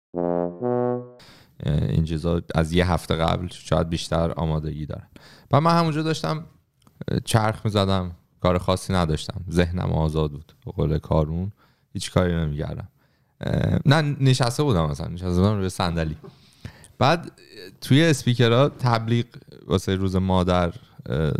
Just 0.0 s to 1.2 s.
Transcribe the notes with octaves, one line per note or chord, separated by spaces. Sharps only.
F2
B2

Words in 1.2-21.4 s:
این چیزا. از یه هفته قبل شاید بیشتر آمادگی دارن. و من همونجا داشتم چرخ می‌زدم کار خاصی نداشتم. ذهنم آزاد بود. قول کارون هیچ کاری نمی‌کردم. نه نشسته بودم مثلا. نشسته بودم روی صندلی. بعد توی اسپیکرها تبلیغ واسه روز مادر